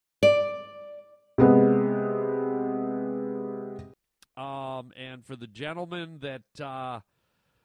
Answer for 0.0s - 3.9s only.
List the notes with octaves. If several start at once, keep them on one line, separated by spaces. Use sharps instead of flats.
D5
C3 G#3 B3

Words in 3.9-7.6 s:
um, and for the gentleman that uh,